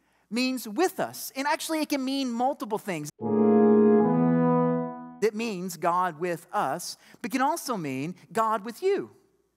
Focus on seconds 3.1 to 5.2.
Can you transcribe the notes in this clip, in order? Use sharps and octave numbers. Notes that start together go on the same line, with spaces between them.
A2 D3 A#3 F4 G#4
E3 B3